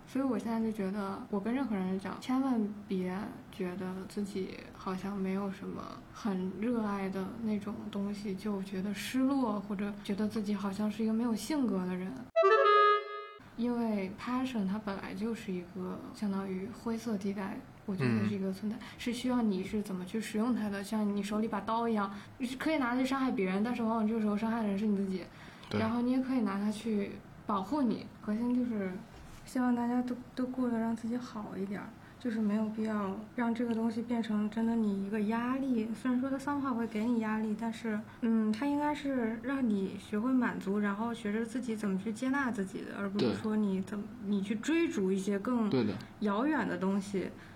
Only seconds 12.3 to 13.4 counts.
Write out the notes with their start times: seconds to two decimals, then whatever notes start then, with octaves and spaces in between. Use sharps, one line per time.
12.37 E5
12.43 G4
12.50 A4
12.57 C#5
12.64 G#4